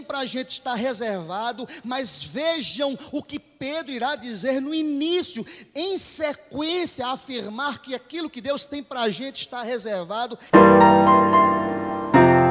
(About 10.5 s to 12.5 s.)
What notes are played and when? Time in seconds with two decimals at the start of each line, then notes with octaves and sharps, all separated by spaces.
10.53 G2 E3 G3 A#3 C6
10.80 A#5
11.07 C6
11.33 C6
12.14 F2 C3 F3 C4 A#5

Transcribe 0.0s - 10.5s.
para a gente está reservado, mas vejam o que Pedro irá dizer no início, em sequência, afirmar que aquilo que Deus tem para a gente está reservado,